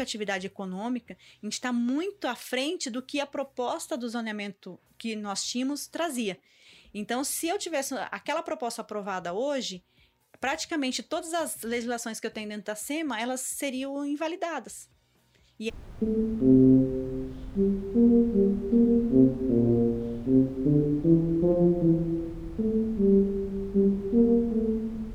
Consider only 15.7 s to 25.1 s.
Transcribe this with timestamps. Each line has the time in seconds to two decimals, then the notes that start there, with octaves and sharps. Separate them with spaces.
16.01 A3
16.40 C3
17.56 G3
17.95 A#3
18.33 G3
18.72 A#3
19.10 C3
19.49 A#2
20.26 C3
20.65 D3
21.04 E3
21.42 F3
21.81 E3
22.58 A3
22.97 G3
23.74 G3
24.13 A#3
24.51 A3